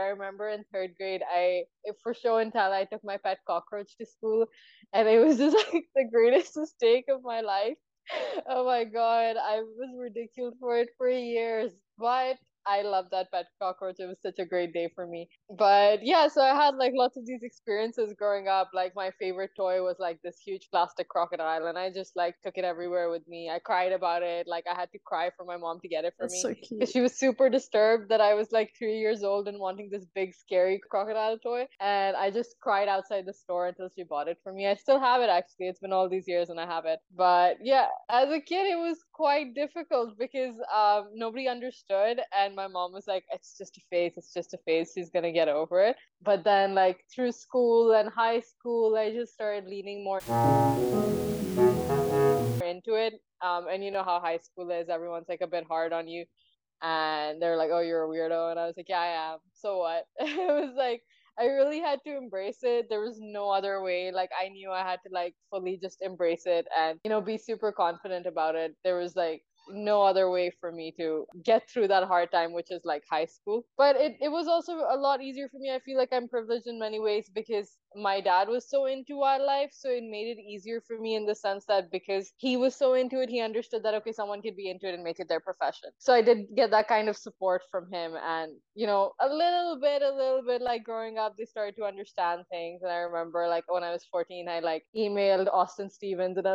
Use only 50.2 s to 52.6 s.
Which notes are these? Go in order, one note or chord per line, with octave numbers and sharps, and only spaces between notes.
A#2 A#3
C#2
C#4
B2
G#3
E2
G#3
F#2
B2 G#3
E2
C#3 B3
G#2 C#3
B3
A#2